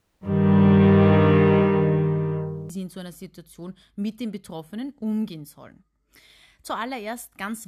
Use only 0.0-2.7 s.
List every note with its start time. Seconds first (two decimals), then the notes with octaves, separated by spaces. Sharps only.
0.23 G2 D#3 G3